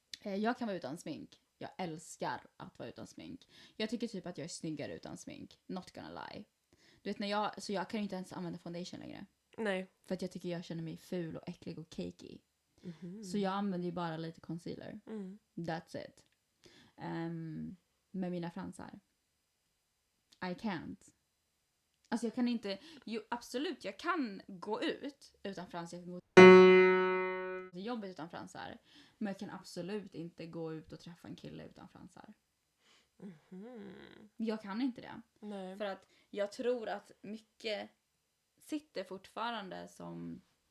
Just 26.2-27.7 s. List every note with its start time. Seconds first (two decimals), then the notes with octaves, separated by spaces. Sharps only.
26.37 F#3